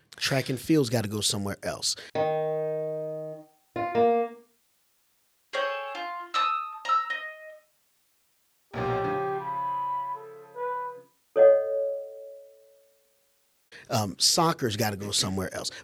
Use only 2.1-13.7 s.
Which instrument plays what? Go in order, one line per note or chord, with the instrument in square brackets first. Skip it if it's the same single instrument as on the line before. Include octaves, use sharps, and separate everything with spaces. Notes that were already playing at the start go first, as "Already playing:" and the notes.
[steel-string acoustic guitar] D#3
F4
A#3
[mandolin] G#4 A4 C#5 G5
F4
A5 D#6 E6
A#5 E6
D#5
[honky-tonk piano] B1 A#2 F3 [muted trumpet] G4
[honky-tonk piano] C#3 F3
[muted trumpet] B5
A4
B4
[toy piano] A4 C#5 D#5 F#5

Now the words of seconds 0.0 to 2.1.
Track and field's got to go somewhere else.